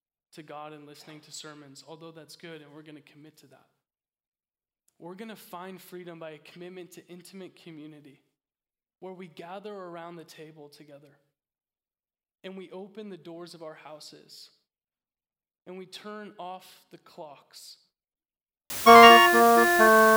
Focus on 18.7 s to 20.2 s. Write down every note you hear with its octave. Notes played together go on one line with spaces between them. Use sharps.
A#3 C#6
C6
A#5 C#6
F4
A#3
F4
A3